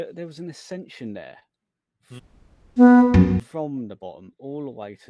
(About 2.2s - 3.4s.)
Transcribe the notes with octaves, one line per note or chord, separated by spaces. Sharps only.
B3
F#2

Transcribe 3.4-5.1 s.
from the bottom all the way to